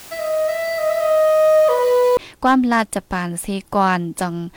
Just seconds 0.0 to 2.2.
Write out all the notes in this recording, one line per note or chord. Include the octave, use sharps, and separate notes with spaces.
E5
D#5
E5
D#5
E5
D#5
B4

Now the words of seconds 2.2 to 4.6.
ความลาดญี่ปุ่นเซก่อนจัง